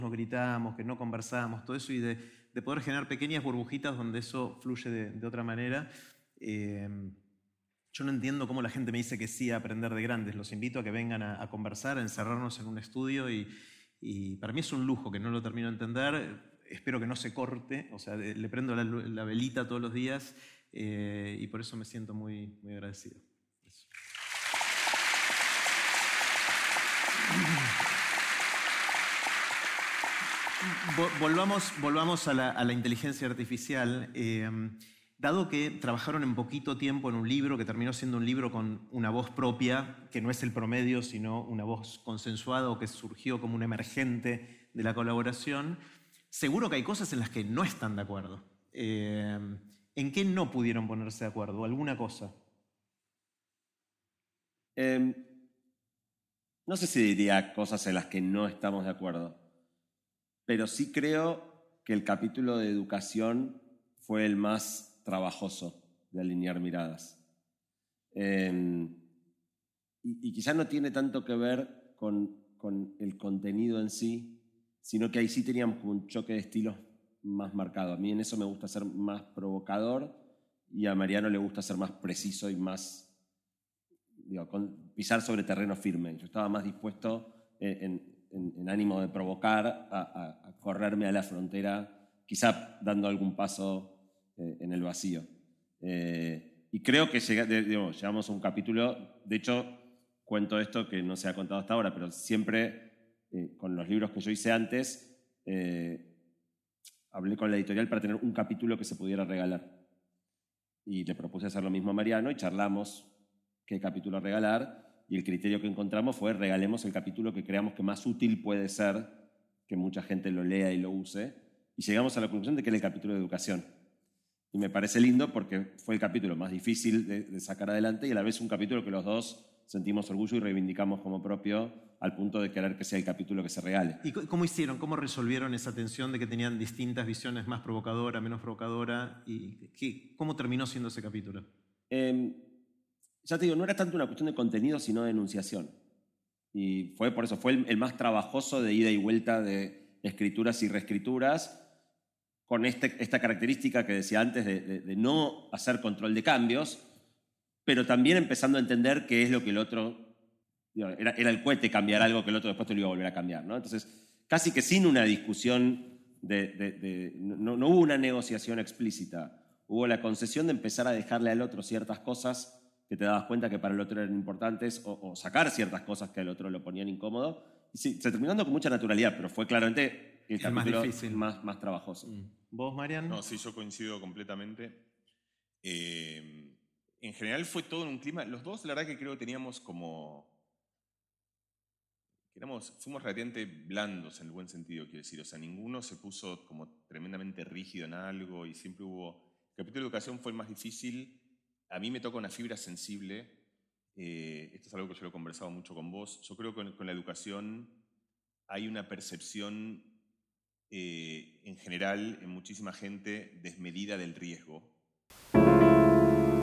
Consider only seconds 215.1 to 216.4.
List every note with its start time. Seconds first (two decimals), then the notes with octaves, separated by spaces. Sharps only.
215.34 C#2 C#3 F3 A3 E4
215.47 F4
215.61 E4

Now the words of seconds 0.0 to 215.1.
nos gritamos, que no conversamos, todo eso y de, poder generar pequeñas burbujitas donde eso fluye de, otra manera. Eh, yo no entiendo cómo la gente me dice que sí a aprender de grandes. Los invito a que vengan a, conversar, a encerrarnos en un estudio y, para mí es un lujo que no lo termino de entender espero que no se corte, o sea, le prendo la, velita todos los días eh, y por eso me siento muy, muy agradecido. Volvamos, volvamos a, la, inteligencia artificial. Eh, dado que trabajaron en poquito tiempo en un libro que terminó siendo un libro con una voz propia, que no es el promedio, sino una voz consensuada o que surgió como un emergente de la colaboración, Seguro que hay cosas en las que no están de acuerdo. Eh, ¿En qué no pudieron ponerse de acuerdo? ¿Alguna cosa? Em, no sé si diría cosas en las que no estamos de acuerdo, pero sí creo que el capítulo de educación fue el más trabajoso de alinear miradas. Em, y, quizás no tiene tanto que ver con el contenido en sí, sino que ahí sí teníamos como un choque de estilos más marcado. A mí en eso me gusta ser más provocador y a Mariano le gusta ser más preciso y más, pisar sobre terreno firme. Yo estaba más dispuesto eh, en, ánimo de provocar a, correrme a la frontera, quizá dando algún paso en el vacío. Eh, y creo que llegamos a un capítulo, de hecho, cuento esto que no se ha contado hasta ahora, pero siempre eh, con los libros que yo hice antes, eh, hablé con la editorial para tener un capítulo que se pudiera regalar. Y le propuse hacer lo mismo a Mariano y charlamos qué capítulo regalar. Y el criterio que encontramos fue regalemos el capítulo que creamos que más útil puede ser que mucha gente lo lea y lo use. Y llegamos a la conclusión de que era el capítulo de educación. Y me parece lindo porque fue el capítulo más difícil de sacar adelante y a la vez un capítulo que los dos sentimos orgullo y reivindicamos como propio al punto de querer que sea el capítulo que se regale. ¿Y cómo hicieron? ¿Cómo resolvieron esa tensión de que tenían distintas visiones, más provocadora, menos provocadora? ¿Y cómo terminó siendo ese capítulo? Em, ya te digo, no era tanto una cuestión de contenido, sino de enunciación. Y fue por eso, fue el, más trabajoso de ida y vuelta de escrituras y reescrituras, con este, esta característica que decía antes de no hacer control de cambios, pero también empezando a entender qué es lo que el otro, era, el cohete cambiar algo que el otro después te lo iba a volver a cambiar. ¿no? Entonces, casi que sin una discusión, no, hubo una negociación explícita, hubo la concesión de empezar a dejarle al otro ciertas cosas que te dabas cuenta que para el otro eran importantes o, sacar ciertas cosas que al otro lo ponían incómodo. Sí, se terminando con mucha naturalidad, pero fue claramente el, más difícil, más, más trabajoso. Mm. ¿Vos, Marian? No, sí, yo coincido completamente. Eh, en general fue todo en un clima, los dos la verdad que creo que teníamos como, fuimos relativamente blandos en el buen sentido, quiero decir, o sea, ninguno se puso como tremendamente rígido en algo y siempre hubo, el capítulo de educación fue el más difícil, a mí me toca una fibra sensible, eh, esto es algo que yo lo he conversado mucho con vos, yo creo que con, la educación hay una percepción eh, en general en muchísima gente desmedida del riesgo